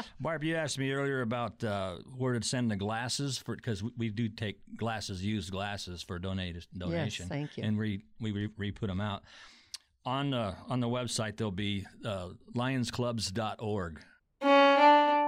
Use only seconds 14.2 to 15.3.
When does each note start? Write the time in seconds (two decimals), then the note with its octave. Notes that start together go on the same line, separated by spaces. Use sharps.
14.43 C#4
14.78 D4